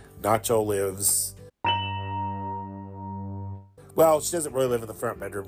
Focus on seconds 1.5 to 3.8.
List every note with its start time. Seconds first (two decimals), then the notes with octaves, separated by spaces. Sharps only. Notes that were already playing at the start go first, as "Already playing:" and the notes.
1.64 G2 A#5 E7 F#7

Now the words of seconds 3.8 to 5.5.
Well, she doesn't really live in the front bedroom.